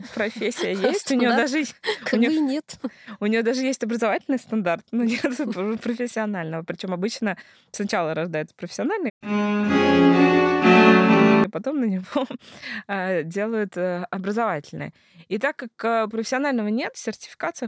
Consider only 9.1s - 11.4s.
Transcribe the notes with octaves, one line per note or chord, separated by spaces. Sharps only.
G#3
F2 C#4 G#4
D4 F#4
F#3 A3 C#4
E3 G3 A3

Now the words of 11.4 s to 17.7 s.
и потом на него а, делают э, образовательный. И так как э, профессионального нет, сертификация